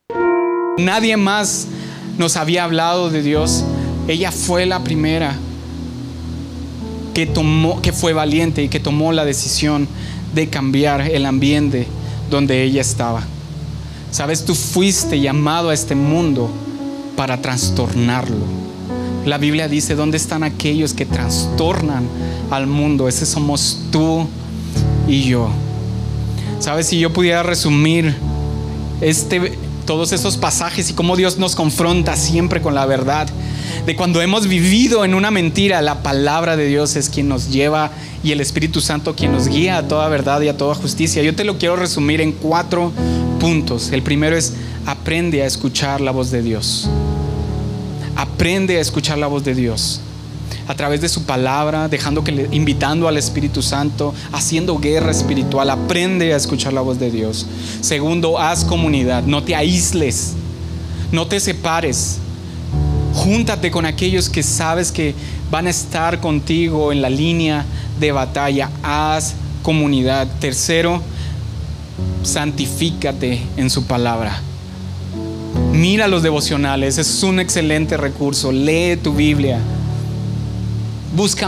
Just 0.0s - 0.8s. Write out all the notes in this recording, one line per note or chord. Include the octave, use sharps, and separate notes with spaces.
A#4
F4
E4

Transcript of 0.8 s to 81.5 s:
nadie más nos había hablado de Dios, ella fue la primera que, tomó, que fue valiente y que tomó la decisión de cambiar el ambiente donde ella estaba. Sabes, tú fuiste llamado a este mundo para trastornarlo. La Biblia dice, ¿dónde están aquellos que trastornan al mundo? Ese somos tú y yo. Sabes, si yo pudiera resumir este, todos estos pasajes y cómo Dios nos confronta siempre con la verdad, de cuando hemos vivido en una mentira, la palabra de Dios es quien nos lleva y el Espíritu Santo quien nos guía a toda verdad y a toda justicia. Yo te lo quiero resumir en cuatro puntos. El primero es aprende a escuchar la voz de Dios. Aprende a escuchar la voz de Dios a través de su palabra, dejando que invitando al Espíritu Santo, haciendo guerra espiritual, aprende a escuchar la voz de Dios. Segundo, haz comunidad, no te aísles, no te separes Júntate con aquellos que sabes que van a estar contigo en la línea de batalla. Haz comunidad. Tercero, santifícate en su palabra. Mira los devocionales, es un excelente recurso. Lee tu Biblia. Busca